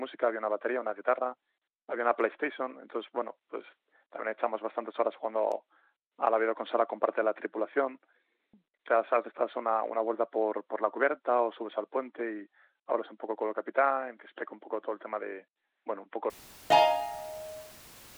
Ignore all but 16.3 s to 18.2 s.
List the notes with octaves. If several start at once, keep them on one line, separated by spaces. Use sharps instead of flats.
D#5 F5 G#5 A#5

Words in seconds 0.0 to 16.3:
música, había una batería, una guitarra, había una PlayStation, entonces, bueno, pues también echamos bastantes horas jugando a la videoconsola con parte de la tripulación. Te das una, una vuelta por, por la cubierta o subes al puente y hablas un poco con el capitán, te explica un poco todo el tema de, bueno, un poco